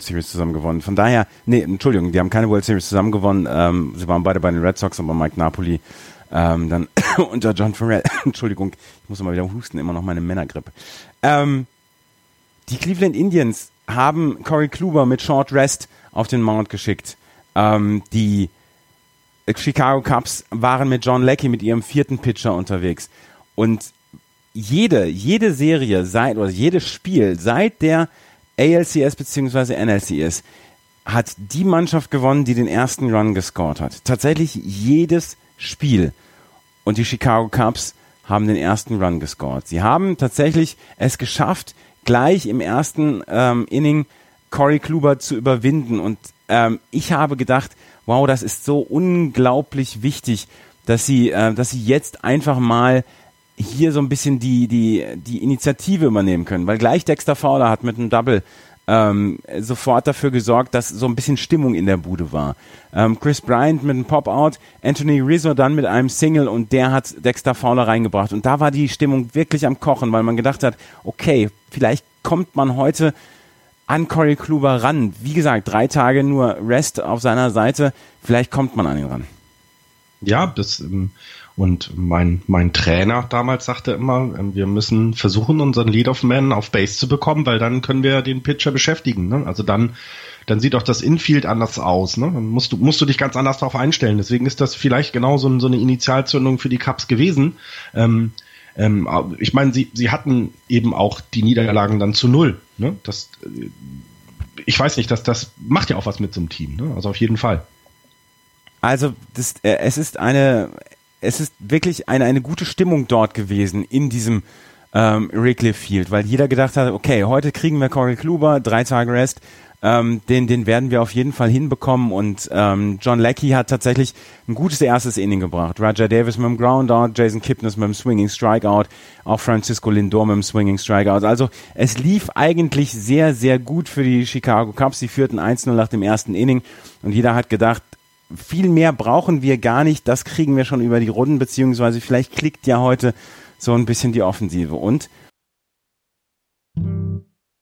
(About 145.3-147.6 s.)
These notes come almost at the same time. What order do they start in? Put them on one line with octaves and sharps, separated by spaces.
E3 G2 G3